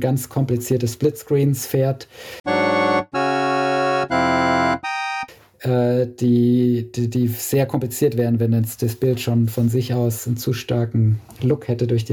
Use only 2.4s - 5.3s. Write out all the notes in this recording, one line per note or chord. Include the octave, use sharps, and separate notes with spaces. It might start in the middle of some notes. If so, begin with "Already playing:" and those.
G#2 F#3 D4 C#5 F#5 C#6
C#3 C#4 F#4 G#5 E6 F6
F2 C3 C4 E4 F5 F#6
G5 A#5 D#6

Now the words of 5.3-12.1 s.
äh, die, die, die, sehr kompliziert wären, wenn jetzt das Bild schon von sich aus einen zu starken Look hätte durch die